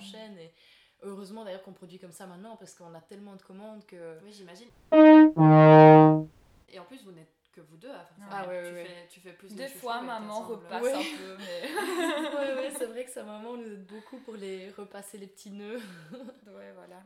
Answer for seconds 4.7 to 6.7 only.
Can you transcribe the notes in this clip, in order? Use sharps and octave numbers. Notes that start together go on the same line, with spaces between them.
D#4
D#3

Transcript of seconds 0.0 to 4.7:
chaîne. Et heureusement d'ailleurs qu'on produit comme ça maintenant, parce qu'on a tellement de commandes que. Oui, j'imagine.